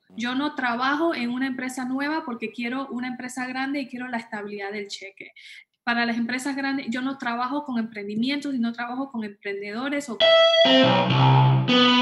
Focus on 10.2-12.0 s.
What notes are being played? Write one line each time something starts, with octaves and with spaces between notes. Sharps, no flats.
E5
C4
B1
C2
B3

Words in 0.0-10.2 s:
Yo no trabajo en una empresa nueva porque quiero una empresa grande y quiero la estabilidad del cheque para las empresas grandes, yo no trabajo con emprendimientos y no trabajo con emprendedores o